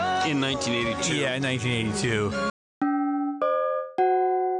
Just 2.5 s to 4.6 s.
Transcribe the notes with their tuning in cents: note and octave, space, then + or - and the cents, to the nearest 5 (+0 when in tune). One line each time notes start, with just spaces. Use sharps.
D4 -40 G5 -20 E6 -15
C5 +0 D#5 -45 D6 +45
F#4 -10 C5 -5 F#5 +15